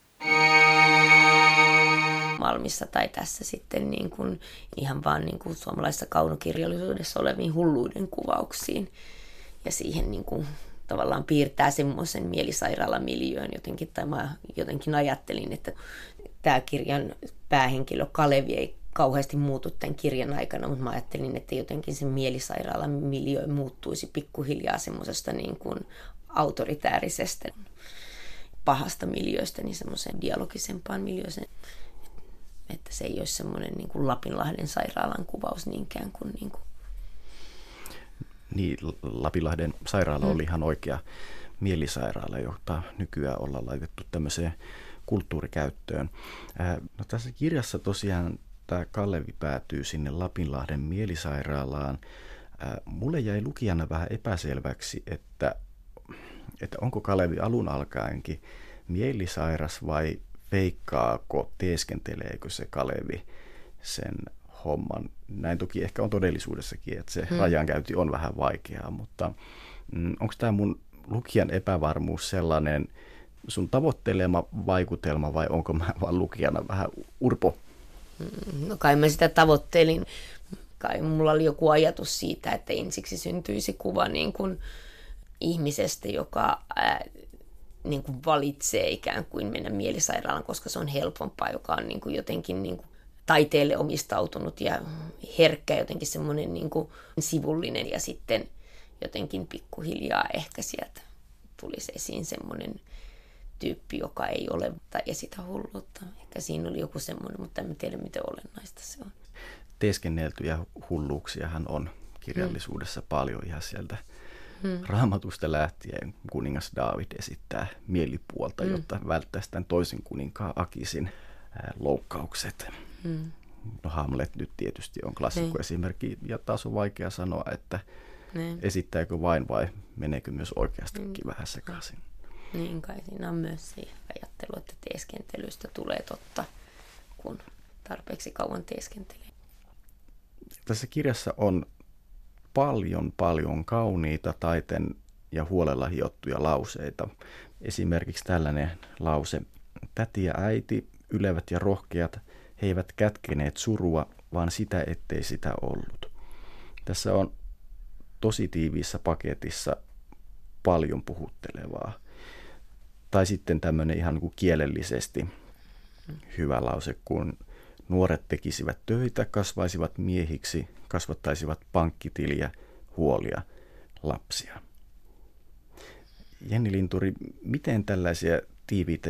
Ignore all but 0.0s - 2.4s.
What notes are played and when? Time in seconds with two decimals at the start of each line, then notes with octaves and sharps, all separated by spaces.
0.24 D#3 A#4 G5 D#6 C#7